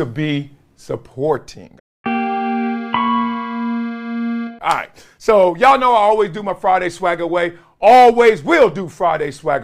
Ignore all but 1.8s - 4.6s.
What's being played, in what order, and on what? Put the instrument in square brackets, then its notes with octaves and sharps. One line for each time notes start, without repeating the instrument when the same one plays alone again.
[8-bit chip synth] A#3 [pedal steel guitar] G4
[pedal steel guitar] B5 C#6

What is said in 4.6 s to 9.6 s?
All right. So y'all know I always do my Friday swag away always will do Friday Swag